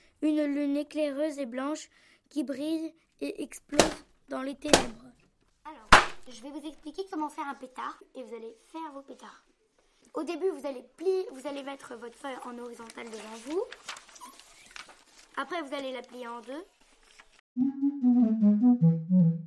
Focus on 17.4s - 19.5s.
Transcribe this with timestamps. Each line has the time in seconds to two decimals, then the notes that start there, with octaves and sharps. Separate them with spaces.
17.56 B3
17.62 C#4
17.82 C#4
18.02 B3
18.13 B3
18.21 A3
18.41 G#3
18.61 B3
18.81 E3
19.09 F#3
19.21 E3